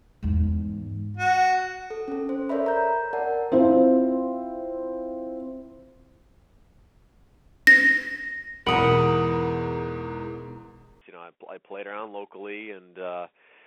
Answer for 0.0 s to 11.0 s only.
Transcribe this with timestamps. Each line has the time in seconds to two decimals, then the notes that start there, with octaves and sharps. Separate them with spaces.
0.23 E2 G#2
1.17 F#4
1.90 A4
2.08 C#4 A4
2.29 C5
2.49 A4 A#4 C#5 D5 E5 B5
2.66 A#5 G6
3.13 A#4 D5 F#5 A5
3.52 C4 E4 F4 C5
7.67 A#6
8.67 E2 G#2 B2 A#4 F#5 B5 D#6 D7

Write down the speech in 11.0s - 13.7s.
You know, I, I played around locally and. uh